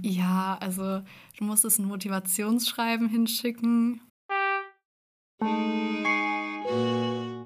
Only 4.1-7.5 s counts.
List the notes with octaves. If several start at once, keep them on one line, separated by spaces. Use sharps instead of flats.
G4
G#3 A3 D#4
G#5 C#6 C7 C#7
A#2 F#4 B4